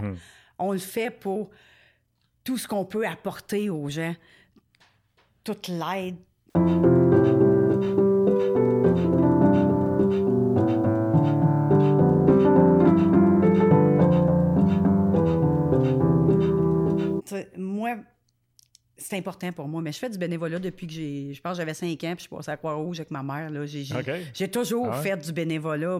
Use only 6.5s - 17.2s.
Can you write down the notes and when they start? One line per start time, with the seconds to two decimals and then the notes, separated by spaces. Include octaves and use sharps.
6.55 F2 E4
6.83 C3 F4
7.12 A2 G4
7.40 G3
7.70 G3
7.98 G3
8.27 G3 B4
8.55 B2 A4
8.84 F2 G4
9.04 E4
9.12 C3
9.18 E4
9.22 D4
9.41 G2 D4
9.69 G3
9.99 G3
10.27 B2
10.56 A2 B3
10.84 A2
11.14 D3
11.42 D3
11.71 D3 G3
11.99 F2 B3
12.27 G3 C4
12.45 D4
12.56 F2 C4
12.80 F4
12.85 G2 E4
13.13 G2 F4
13.42 F3 A4
13.60 A4
13.71 D3 B4
13.99 F2 C5
14.28 F2
14.56 G2
14.85 G2
15.14 E2 B4
15.42 D3
15.72 C3
16.00 E2
16.28 G3
16.57 E3
16.86 G3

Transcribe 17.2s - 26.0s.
Moi, c'est important pour moi. Mais je fais du bénévolat depuis que j'ai. Je pense j'avais 5 ans, puis je suis passée à Croix-Rouge avec ma mère. J'ai, toujours ah fait du bénévolat.